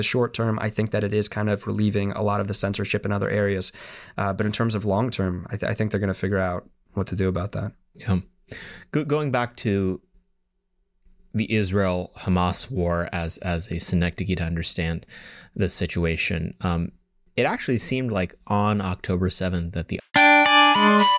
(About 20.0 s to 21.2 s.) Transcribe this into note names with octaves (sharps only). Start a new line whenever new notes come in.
D4 G5
D5 G#5
G#3 B5
C6
B5